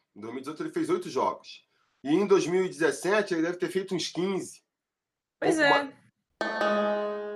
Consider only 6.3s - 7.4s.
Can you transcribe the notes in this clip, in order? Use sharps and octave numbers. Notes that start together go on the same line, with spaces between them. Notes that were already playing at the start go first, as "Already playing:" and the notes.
A3
G#3